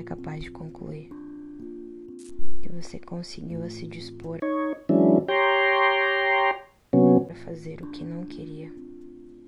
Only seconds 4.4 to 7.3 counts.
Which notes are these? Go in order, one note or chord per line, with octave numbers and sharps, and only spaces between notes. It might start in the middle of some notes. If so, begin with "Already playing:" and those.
D#4 C#5
E3 F#3 G#3 C#4 D4 E4
G4 C#5 G5 A#5 C6
C3 F#3 B3 C#4